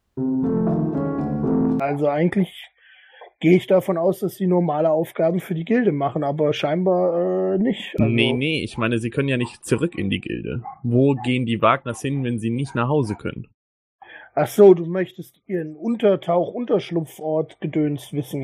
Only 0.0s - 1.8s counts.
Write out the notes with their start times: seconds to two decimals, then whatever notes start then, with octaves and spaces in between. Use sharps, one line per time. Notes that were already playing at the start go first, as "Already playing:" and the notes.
0.17 C3
0.42 F3 A3
0.67 D#3
0.93 G#3 C#4
1.18 D2
1.43 C3 E3 A3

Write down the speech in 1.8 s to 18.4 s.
Also eigentlich gehe ich davon aus, dass sie normale Aufgaben für die Gilde machen, aber scheinbar äh, nicht. Also, Nee, nee, ich meine, sie können ja nicht zurück in die Gilde. Wo gehen die Wagners hin, wenn sie nicht nach Hause können? Ach so, du möchtest ihren Untertauch, Unterschlupfort gedöns wissen.